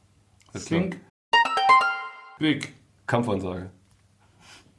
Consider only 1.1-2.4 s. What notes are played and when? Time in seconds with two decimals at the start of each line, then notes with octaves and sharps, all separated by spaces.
1.33 A#5
1.45 E6
1.57 G5
1.69 C6
1.81 F6